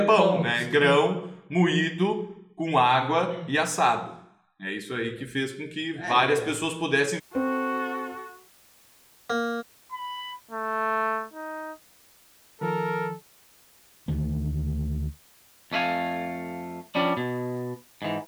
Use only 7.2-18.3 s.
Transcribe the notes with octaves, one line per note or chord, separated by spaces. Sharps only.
C4 F#4 A4
A#3
B5
A3
D#4
D#3 F3 A4 A#4
D2 D#3 A3
F2 A3 C#4 F5 G#5
F3 G3 C#4 D4
B2
G#2 E3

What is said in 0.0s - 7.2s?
pão, pão, né? Grão moído com água e assado. É isso aí que fez com que É. várias pessoas pudessem